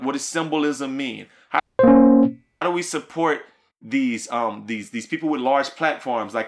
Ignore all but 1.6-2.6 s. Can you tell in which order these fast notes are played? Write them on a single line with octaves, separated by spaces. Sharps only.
C5 A#3 C#4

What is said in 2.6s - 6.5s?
do we support these um these these people with large platforms like